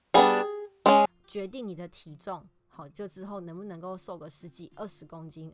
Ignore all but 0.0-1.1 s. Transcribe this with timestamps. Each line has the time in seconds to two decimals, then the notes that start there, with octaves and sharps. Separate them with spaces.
0.14 G3 B3 D4 G#4
0.86 G#3 C#4 G#4